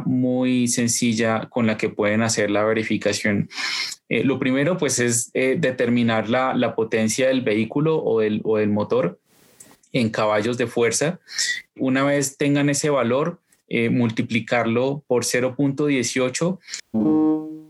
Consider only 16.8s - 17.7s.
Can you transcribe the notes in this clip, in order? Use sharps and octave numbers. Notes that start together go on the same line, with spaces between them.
A2
G#2
D#3